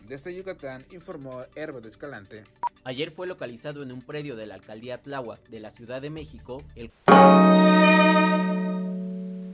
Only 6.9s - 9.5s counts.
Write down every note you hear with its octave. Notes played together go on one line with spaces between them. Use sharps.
C#3 F#3 A3 C#4 D#4 D#5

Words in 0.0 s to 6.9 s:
Desde Yucatán informó Herbert Escalante. Ayer fue localizado en un predio de la alcaldía De la Ciudad de México el